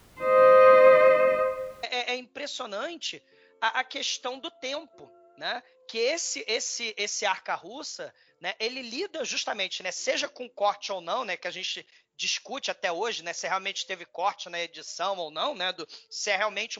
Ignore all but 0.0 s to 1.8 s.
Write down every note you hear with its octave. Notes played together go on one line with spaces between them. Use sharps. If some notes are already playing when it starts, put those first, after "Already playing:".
C5 D#5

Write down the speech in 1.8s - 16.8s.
é. é, impressionante a, a, questão do tempo. Né? Que esse esse esse arca russa, né, ele lida justamente, né, seja com corte ou não, né, que a gente discute até hoje, né, se realmente teve corte na edição ou não, né, do, se é realmente